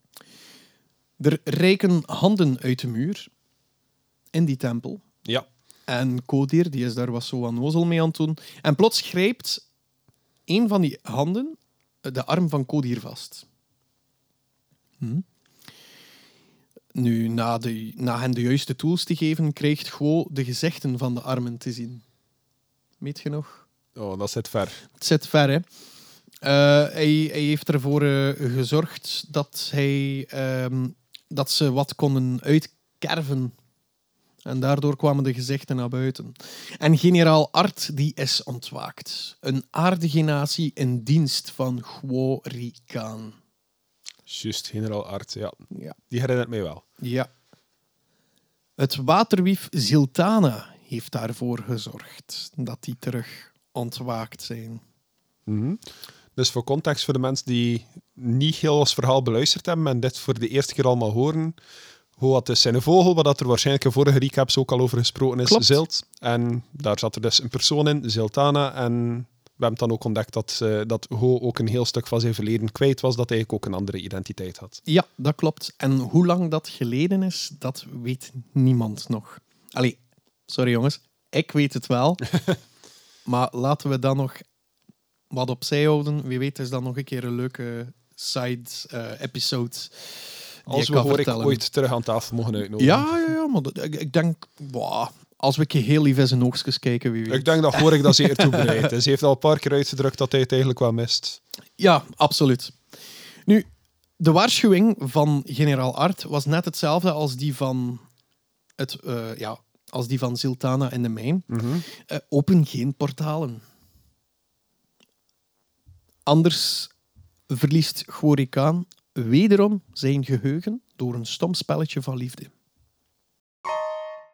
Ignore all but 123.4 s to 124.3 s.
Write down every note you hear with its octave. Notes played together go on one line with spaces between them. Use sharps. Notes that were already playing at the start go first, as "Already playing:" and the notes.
D#5 A5 A#5 C6 C#6